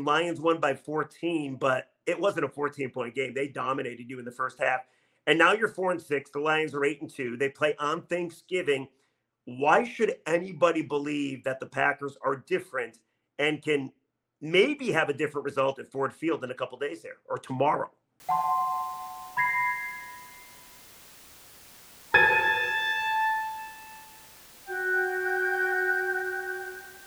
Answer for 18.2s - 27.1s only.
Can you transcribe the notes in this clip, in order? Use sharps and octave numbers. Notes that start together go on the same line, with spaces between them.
F#5 A5 C6
B5 G#6 A#6 C7
A5 G#6 A6 D#7
F#4 G5 G6